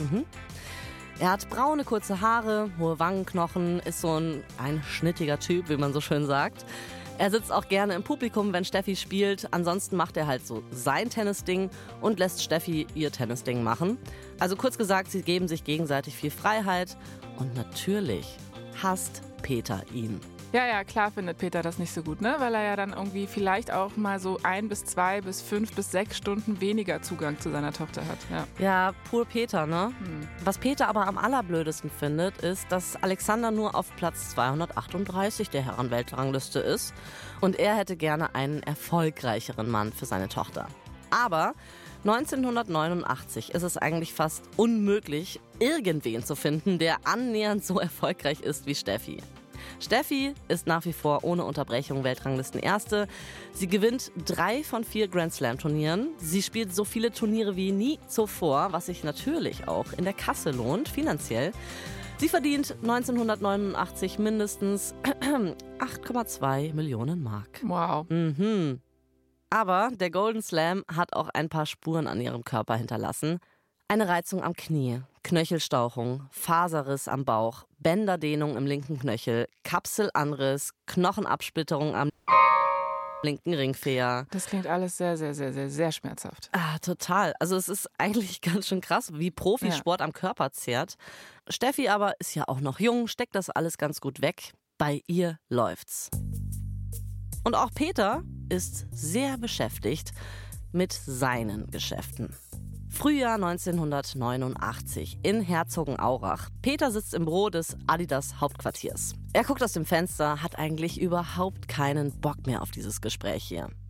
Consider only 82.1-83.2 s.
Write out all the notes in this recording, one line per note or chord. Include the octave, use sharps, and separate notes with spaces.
C#5 D#5 A#5 C6 D6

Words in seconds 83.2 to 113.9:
linken Ringfinger. Das klingt alles sehr, sehr, sehr, sehr, sehr schmerzhaft. Ah, total. Also es ist eigentlich ganz schön krass, wie Profisport ja. am Körper zehrt. Steffi aber ist ja auch noch jung, steckt das alles ganz gut weg. Bei ihr läuft's. Und auch Peter ist sehr beschäftigt mit seinen Geschäften. Frühjahr 1989 in Herzogenaurach. Peter sitzt im Büro des Adidas Hauptquartiers. Er guckt aus dem Fenster, hat eigentlich überhaupt keinen Bock mehr auf dieses Gespräch hier.